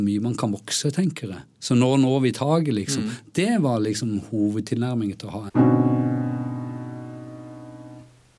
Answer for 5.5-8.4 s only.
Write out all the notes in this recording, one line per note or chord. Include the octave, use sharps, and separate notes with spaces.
G#2 B2 D3 C4 C#4 F#4